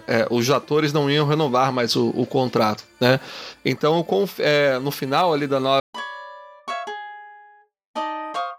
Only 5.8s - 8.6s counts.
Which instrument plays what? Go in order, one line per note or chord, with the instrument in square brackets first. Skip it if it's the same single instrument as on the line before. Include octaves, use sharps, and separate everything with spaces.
[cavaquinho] C#5 D5 B5
C#5 E5 F5 C#6
G#4
D#4 D5 D#5 A5
C5 F5 C#6 D#6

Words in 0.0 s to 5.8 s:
é, os atores não iam renovar mais o, o contrato, né? Então, com- é, no final ali da,